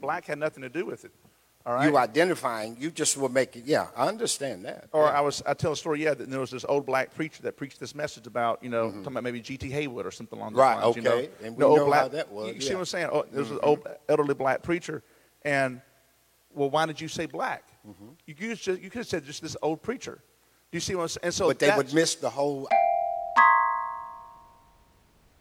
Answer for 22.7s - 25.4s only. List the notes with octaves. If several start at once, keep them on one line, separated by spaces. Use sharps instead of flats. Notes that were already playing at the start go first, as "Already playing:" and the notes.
E5 F5 G5
A#5 C6 C#6 D#6 G#6 B6